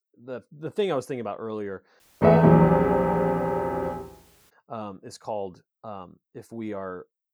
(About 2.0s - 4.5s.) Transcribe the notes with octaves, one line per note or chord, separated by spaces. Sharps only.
A1 E2 A3 B4 E5 F#5
A#1 E2 C3 E3 F#3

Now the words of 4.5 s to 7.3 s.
um, is called um, if we are